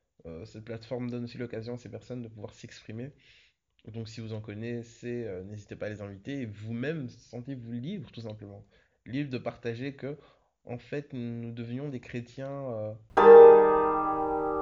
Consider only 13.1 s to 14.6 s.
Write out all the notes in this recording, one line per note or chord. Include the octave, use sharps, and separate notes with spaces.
D#3 G3 G#4 A5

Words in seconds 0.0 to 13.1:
euh, cette plateforme donne aussi l'occasion à ces personnes de pouvoir s'exprimer. Donc si vous en connaissez, euh, n'hésitez pas à les inviter et vous-même sentez-vous libre tout simplement. Libre de partager que en fait nous devenions des chrétiens euh,